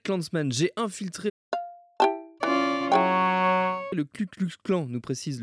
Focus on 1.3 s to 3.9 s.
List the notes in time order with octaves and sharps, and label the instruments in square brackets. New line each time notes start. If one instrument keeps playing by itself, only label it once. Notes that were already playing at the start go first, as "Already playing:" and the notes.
[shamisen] F5
E4 G4 A5
[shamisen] E3 [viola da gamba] C#4 F4 D5
[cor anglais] F#3 [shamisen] E4 G#4 G5 [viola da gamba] C#5